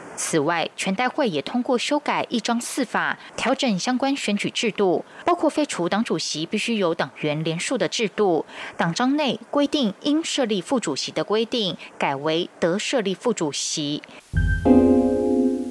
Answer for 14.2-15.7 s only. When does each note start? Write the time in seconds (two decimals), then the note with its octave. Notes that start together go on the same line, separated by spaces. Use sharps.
14.34 G1 E2 G6
14.65 B3 C4 D4 F4 G#4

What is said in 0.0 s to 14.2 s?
此外，全代会也通过修改一章四法，调整相关选举制度，包括废除党主席必须由党员联署的制度，党章内规定应设立副主席的规定改为得设立副主席，